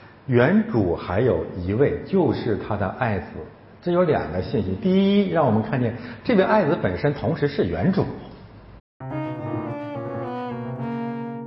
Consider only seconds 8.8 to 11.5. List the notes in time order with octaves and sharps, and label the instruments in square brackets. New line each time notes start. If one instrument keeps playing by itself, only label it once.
[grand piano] C3
[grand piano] C#3 [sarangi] D#4
[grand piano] B2
[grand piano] A2 [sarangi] D#4
[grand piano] A#2
A2
[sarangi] D4
[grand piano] A#2 [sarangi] C#4
[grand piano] B2
A#2
[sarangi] B3
[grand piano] B2 [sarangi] A#3
[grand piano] C3
[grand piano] C#3 [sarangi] A#3